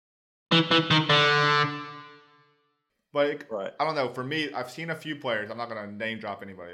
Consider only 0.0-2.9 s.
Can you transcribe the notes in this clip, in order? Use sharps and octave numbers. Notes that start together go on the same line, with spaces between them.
E3
E3
D#3
D3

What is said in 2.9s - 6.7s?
But it, Right. I don't know. For me, I've seen a few players. I'm not going to name drop anybody.